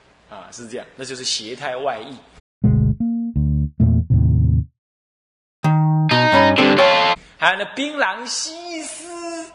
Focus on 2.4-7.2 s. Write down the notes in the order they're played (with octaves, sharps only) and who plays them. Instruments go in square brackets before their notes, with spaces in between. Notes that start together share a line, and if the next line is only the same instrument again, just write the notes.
[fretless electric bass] G1 D2 B2 G#3
A#3
D2
E2 G2 A#2 A3
D#2 A2 C3
[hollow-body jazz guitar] D#3
[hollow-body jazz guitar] B2 [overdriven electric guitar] D#4
[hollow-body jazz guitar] G2 C#4 B5
[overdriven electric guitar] G2 D3 [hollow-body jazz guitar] C4 A4 C5
[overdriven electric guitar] F4 A4 [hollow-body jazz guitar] C#5 G5